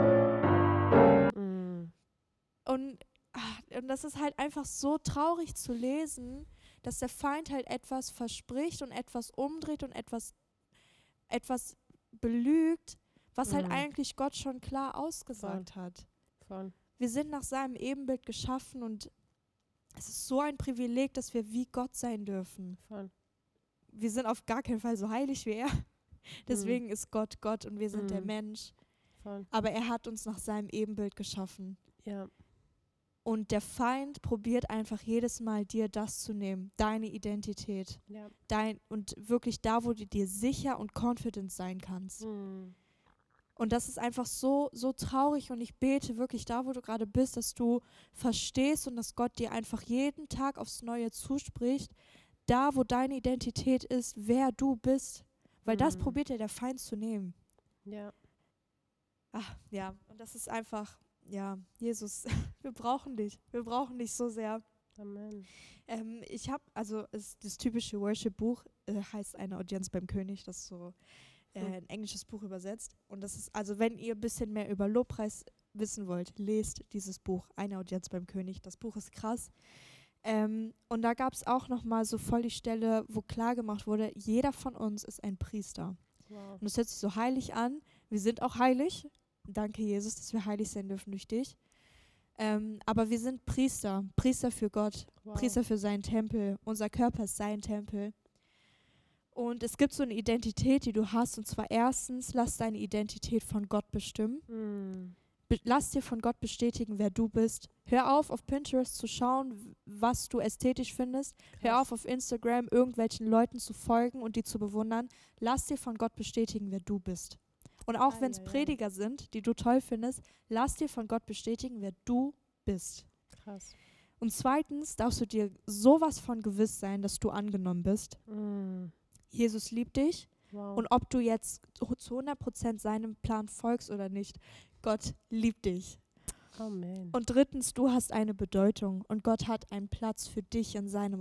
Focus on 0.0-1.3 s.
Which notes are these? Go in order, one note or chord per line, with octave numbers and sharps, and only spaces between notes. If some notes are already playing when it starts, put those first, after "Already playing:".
Already playing: A#1 A2 F3 C#4 D5
G1 G2 F3
D2 C#3 G3 A#3 C#4 A4